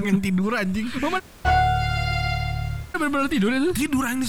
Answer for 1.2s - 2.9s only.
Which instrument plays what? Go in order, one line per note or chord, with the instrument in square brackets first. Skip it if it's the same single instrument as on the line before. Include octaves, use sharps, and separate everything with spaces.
[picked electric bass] D1 [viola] F5 [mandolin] F#5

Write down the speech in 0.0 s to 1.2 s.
yang tidur anjing. Mana